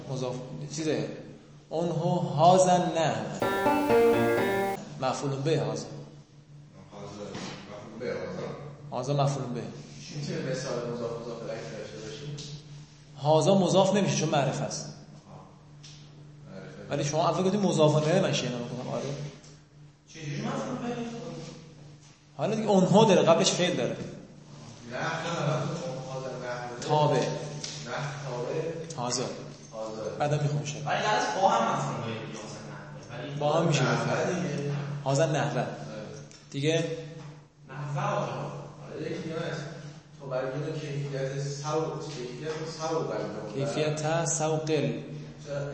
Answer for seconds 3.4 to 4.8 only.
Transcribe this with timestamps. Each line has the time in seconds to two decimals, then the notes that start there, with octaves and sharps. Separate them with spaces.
3.42 G3
3.66 D4
3.89 A#3
4.13 A#2
4.37 G3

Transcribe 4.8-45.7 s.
مفعول به حاضر حاضر مفعول به مثال مضاف نمیشه چون معرفه است ولی شما اول گفتید مضاف الیه من شینا می‌کنم آره چجوری مفهوم پیدا حالا دیگه اونها داره قبلش فعل داره نه نه هازن تابع نه حاضر هازا بعدا می‌خوام شد ولی لازم با هم مفهوم با هم میشه. نحوه دیگه. حاضر نحوه. دیگه؟ نحوه آره تو بیان کیفیت سو کیفیت سو بیان کیفیت سوقل